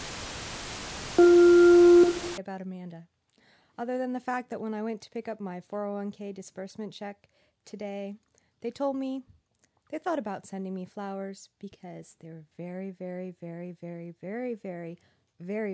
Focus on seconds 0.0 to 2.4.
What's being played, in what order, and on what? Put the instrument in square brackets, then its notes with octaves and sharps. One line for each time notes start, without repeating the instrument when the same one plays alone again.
[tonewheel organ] F4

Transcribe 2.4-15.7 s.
about Amanda? Other than the fact that when I went to pick up my 401k disbursement check today, they told me They thought about sending me flowers because they were very, very, very, very, very, very, very,